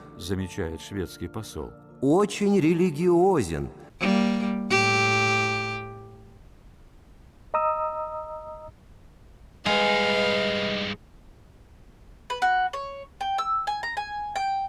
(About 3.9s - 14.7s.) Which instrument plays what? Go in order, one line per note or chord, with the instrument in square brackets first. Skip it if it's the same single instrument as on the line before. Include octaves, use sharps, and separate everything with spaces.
[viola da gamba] G3 A#3
A2 G4
[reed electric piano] D#5 A#5 D#6 E6
[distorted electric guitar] G2 D#4 [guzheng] G#3 [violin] B4 F5 [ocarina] D#5
[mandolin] B4
F#4
C#5
G5
E6
G#5
A#5
G#5
G5